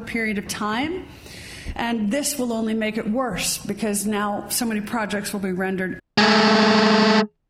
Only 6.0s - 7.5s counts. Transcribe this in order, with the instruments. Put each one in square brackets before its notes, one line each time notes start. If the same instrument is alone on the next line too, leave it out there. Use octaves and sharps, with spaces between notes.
[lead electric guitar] G#3 A3